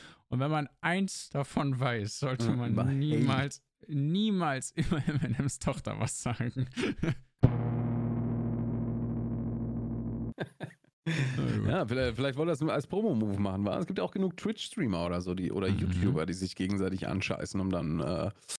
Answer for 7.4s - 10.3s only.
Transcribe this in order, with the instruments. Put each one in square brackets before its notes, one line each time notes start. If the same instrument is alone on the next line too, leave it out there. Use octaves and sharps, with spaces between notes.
[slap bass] A1 G2 A#2 D#3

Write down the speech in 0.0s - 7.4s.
Und wenn man eins davon weiß, sollte man niemals, niemals über Eminems Tochter was sagen.